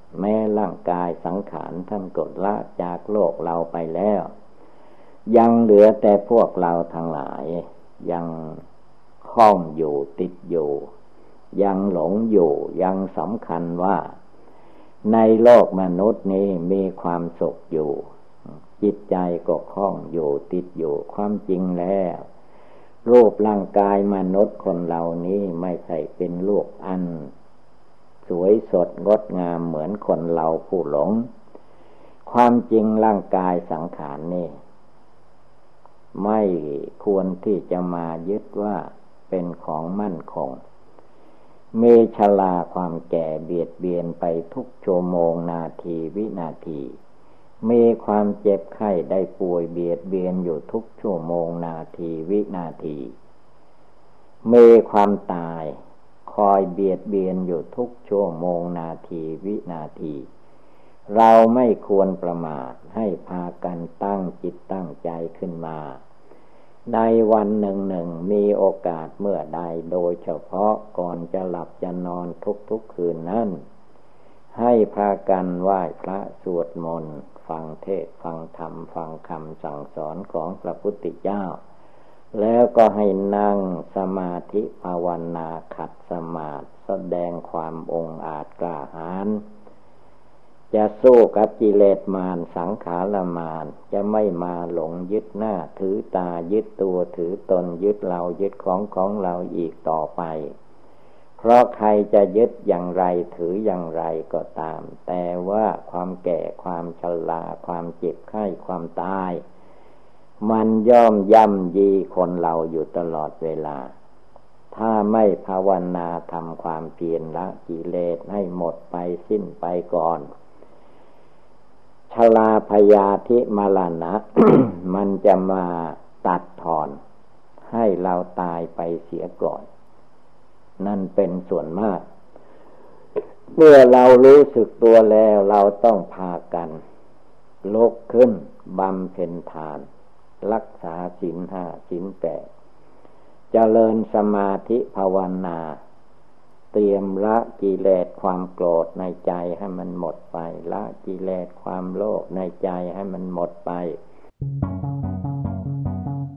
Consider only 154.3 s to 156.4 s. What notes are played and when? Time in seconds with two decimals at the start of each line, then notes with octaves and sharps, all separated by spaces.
154.41 C#3
154.62 F#2 C#4
154.83 C#3
155.03 F#2 B3
155.24 C#3
155.44 F#2 A#3
155.65 C#3
155.85 F#2 B3
156.05 C#3